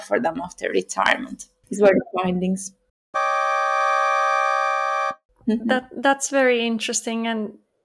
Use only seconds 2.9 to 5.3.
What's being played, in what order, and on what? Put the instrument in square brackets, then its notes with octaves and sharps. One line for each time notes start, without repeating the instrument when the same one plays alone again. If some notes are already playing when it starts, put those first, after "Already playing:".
[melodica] C#5 D#5 G5 D6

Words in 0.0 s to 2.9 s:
for them after retirement. These were the findings.